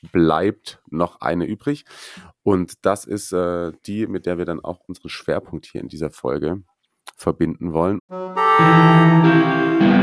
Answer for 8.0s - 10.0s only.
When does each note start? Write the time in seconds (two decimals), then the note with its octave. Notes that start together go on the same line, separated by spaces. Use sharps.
8.11 F#3
8.36 G4 A4 A#5
8.59 D#3 E3
9.24 E4 G4 F5
9.80 A#2 G3 A#3 B3